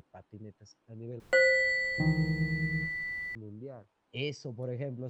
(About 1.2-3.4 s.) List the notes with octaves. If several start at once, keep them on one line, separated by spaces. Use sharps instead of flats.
C5 B6
C#2 D#3 E3